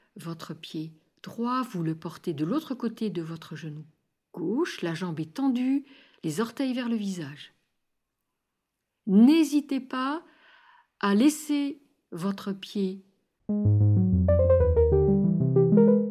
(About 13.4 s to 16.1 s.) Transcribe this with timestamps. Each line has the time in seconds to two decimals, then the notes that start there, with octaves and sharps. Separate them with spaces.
13.49 G#3
13.65 G#2
13.80 G#2
13.96 F#3
14.12 F2
14.28 F2 D5
14.39 C5
14.44 F2
14.50 C5
14.60 D#2 B4
14.76 D#2 A#4
14.92 D3 G4
15.08 G3
15.24 E3
15.40 C3
15.56 E3 G4
15.72 G#3
15.77 A#4
15.88 B4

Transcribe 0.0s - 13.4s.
votre pied droit, vous le portez de l'autre côté de votre genou gauche, la jambe est tendue, les orteils vers le visage. N'hésitez pas à laisser votre pied